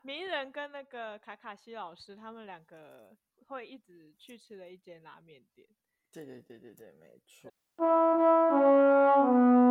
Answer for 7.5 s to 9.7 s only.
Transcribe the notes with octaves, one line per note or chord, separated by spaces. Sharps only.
E4
E4
C#4
B3